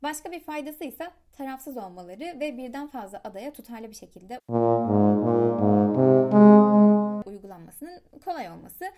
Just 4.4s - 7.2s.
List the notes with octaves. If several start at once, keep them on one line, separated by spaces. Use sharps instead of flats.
A#2
G#2
A#2
G#2
C3
G#3
G#3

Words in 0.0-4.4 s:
Başka bir faydası ise tarafsız olmaları ve birden fazla adaya tutarlı bir şekilde